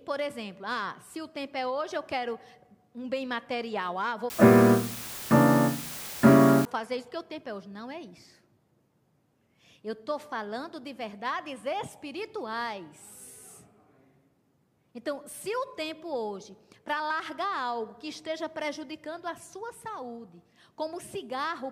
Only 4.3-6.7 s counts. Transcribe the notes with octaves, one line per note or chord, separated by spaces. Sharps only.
A#2 G3 B3 E4
C#3 E3 A#3 D4
C#3 G3 A#3 C#4 E4